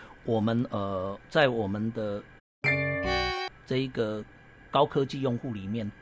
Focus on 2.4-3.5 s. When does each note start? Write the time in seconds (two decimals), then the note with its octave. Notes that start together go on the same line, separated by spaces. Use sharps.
2.64 F#2 C#3 C#4 D5 A6 C7 D7
3.04 B1 F#4 G5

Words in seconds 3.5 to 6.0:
这一个高科技用户里面。